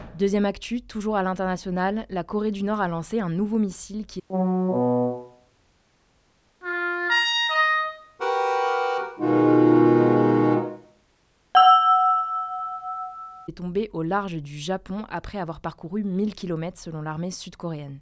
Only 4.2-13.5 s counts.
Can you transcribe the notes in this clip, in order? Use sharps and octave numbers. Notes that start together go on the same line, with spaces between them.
F#3
B2
F4
A#5
D#5
F#4 G4 A#4 B4 F#5
B2 D#3 G#3 D#4 F4 F#4
F#5 E6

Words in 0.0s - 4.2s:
Deuxième actu, toujours à l'international, la Corée du Nord a lancé un nouveau missile qui